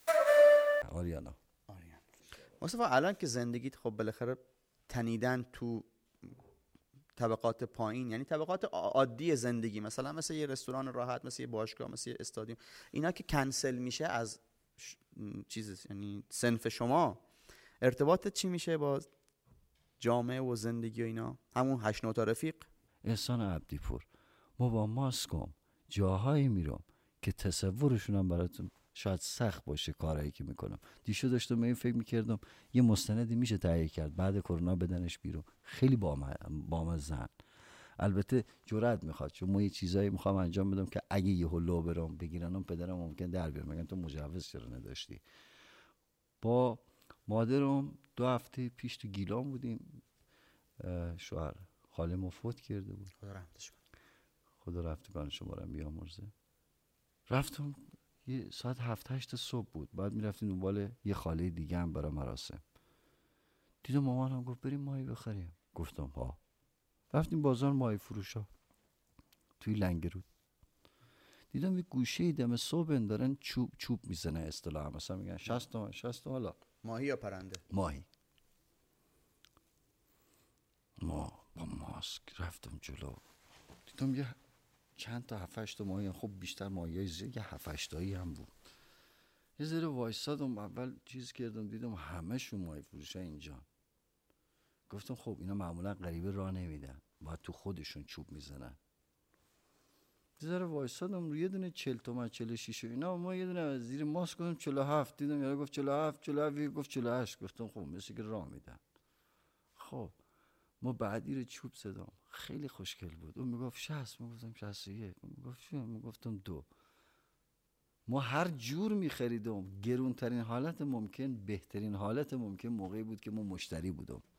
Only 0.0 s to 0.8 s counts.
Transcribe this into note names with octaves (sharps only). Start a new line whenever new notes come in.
E5
D#5
C#5
D5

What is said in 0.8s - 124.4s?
آریانا. آریان مصطفی الان که زندگیت خب بالاخره تنیدن تو طبقات پایین یعنی طبقات عا- عادی زندگی مثلا مثل یه رستوران راحت مثل یه باشگاه مثل یه استادیوم اینا که کنسل میشه از ش... چیز یعنی سنف شما ارتباطت چی میشه با جامعه و زندگی و اینا؟ همون هشت نوتا رفیق؟ احسان عبدیپور ما با ماسکم جاهایی میرم که تصورشون هم براتون شاید سخت باشه کارهایی که می‌کنم. دیشو داشتم به این فکر می‌کردم یه مستندی میشه تهیه کرد. بعد کرونا بدنش بیرون. خیلی بام زن. البته جرأت می‌خواد چون ما یه چیزایی می‌خوام انجام بدم که اگه یه لو برام بگیرنم پدرم ممکن در بیارم میگن تو مجوز چرا نداشتی؟ با مادرم دو هفته پیش تو گیلان بودیم شوهر خاله ما فوت کرده بود. خدا رحمتش کنه. خدا رفتگان شما رو بیامرزه. رفتم یه ساعت هفت هشت صبح بود. بعد می‌رفتیم دنبال یه خاله دیگه هم برای مراسم. دیدم مامانم گفت بریم ماهی بخریم. گفتم ها. رفتیم بازار ماهی فروشا. توی لنگرود. دیدم یه گوشه دم صبح دارن چوب چوب می‌زنه اصطلاحا. مثلا میگن 60 تومن 60 تومن حالا ماهی یا پرنده؟ ماهی. ما با ماسک رفتم جلو. دیدم یه چند تا هفتش تا ماهی خب بیشتر ماهی های زیر یه تایی هم بود. یه ذره وایستادم اول چیز کردم دیدم همهشون ماهی فروش اینجا. گفتم خب اینا معمولا غریبه راه نمیدن باید تو خودشون چوب می‌زنن. یه ذره وایستادم روی یه دونه چل تومن چل شیش و اینا. ما یه دونه از زیر ماسک گفتم چلو هفت دیدم یارو گفت چلو هفت چلو هفت یه گفت چلو هشت. گفتم خب مثل که راه میدن. خب ما بعدی رو چوب زدم. خیلی خوشگل بود. اون می‌گفت شست می‌گفتم شست و یک. اون می‌گفت چه می‌گفتم دو. ما هر جور میخریدم. گرونترین حالت ممکن بهترین حالت ممکن موقعی بود که ما مشتری بودم.